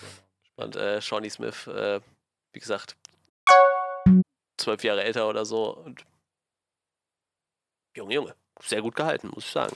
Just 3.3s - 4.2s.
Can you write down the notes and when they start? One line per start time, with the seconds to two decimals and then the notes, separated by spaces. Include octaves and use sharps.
3.47 C#5 F#5 C#6
4.06 F#3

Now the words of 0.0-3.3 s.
und äh, Shawnee Smith, äh, wie gesagt,